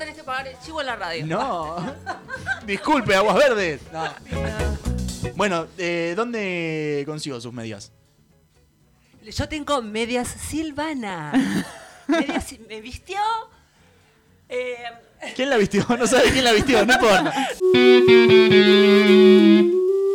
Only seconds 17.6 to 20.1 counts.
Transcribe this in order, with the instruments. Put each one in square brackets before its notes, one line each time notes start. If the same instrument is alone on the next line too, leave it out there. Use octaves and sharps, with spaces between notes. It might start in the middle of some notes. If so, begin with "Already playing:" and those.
Already playing: [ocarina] F#4
[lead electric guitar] B3
A#3
A3
G#3
[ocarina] F#4
G4
F#4
E4
F4
F#4
G4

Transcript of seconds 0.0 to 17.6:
tenés que pagar el chivo en la radio. No. Disculpe, aguas verdes. No. Bueno, eh, ¿dónde consigo sus medias? Yo tengo medias Silvana. medias, si- me vistió. Eh, ¿Quién la vistió? No sabe quién la vistió, no importa.